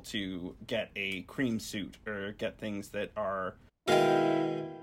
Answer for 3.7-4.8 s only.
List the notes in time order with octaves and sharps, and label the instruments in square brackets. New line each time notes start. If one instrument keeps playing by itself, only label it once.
[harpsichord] B2 D#3 G#3 [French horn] E4 [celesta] F#4 [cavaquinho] F5 G5